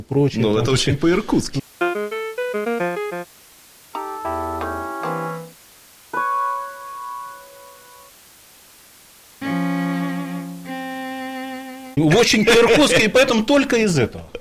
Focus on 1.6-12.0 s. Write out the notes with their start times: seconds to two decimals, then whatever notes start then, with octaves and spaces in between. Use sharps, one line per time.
1.81 F4
1.95 G#3
2.12 A4
2.38 B4
2.54 G#3
2.66 A#3
2.80 F3
2.96 G#4
3.11 F3
3.95 D#4 G4 A4 A#5
4.25 E2 E4 G4
4.61 A3 C#4 D#4
5.03 E3 A#3 C4 D4
6.13 B4 C#5
9.41 F3 C#4
10.66 C4